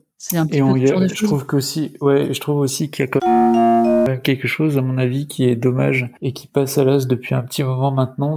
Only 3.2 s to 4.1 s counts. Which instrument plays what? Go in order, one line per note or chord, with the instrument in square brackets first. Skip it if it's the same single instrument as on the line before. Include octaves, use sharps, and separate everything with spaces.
[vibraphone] A#3 F4 F#5
F5
D#5